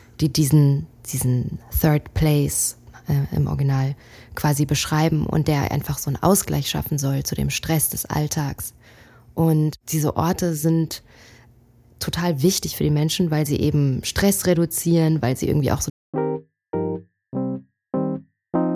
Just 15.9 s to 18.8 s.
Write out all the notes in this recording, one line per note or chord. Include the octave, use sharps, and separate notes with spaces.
D#3 C4 G4 A#4
G2 F3 D#4 G4 A#4
C3 G3 C4
D#3 G3 C4
F3 C4 D#4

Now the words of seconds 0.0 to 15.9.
die diesen, diesen Third Place äh, im Original quasi beschreiben und der einfach so einen Ausgleich schaffen soll zu dem Stress des Alltags. Und diese Orte sind total wichtig für die Menschen, weil sie eben Stress reduzieren, weil sie irgendwie auch so